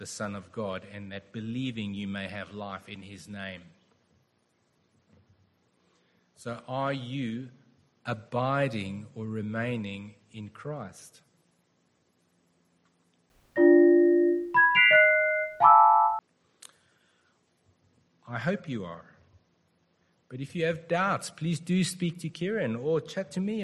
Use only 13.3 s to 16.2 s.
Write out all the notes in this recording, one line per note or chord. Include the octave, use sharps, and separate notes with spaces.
D4 F4 D5 A#6
B5 G#6
F#6 B6 C7 D7 F7
D#5 F#6 C7
F5 G#5 A5 B5 D6 E6